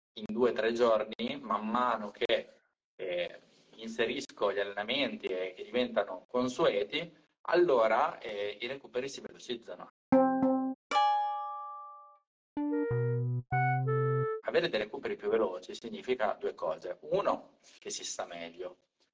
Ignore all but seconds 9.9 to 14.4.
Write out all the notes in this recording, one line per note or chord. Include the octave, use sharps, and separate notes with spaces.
C4
C4
D5 G#5
D4
A#4
B2
C3 F#5
A4